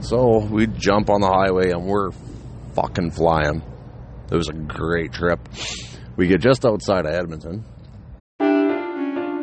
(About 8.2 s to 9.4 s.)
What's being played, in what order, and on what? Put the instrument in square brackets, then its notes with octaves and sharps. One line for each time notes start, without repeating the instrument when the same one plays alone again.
[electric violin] D4 [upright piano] E4 G4
[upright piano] D4 F4
[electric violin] C#4
[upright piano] D4 F4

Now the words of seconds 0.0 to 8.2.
So we jump on the highway and we're fucking flying. It was a great trip. We get just outside of edmonton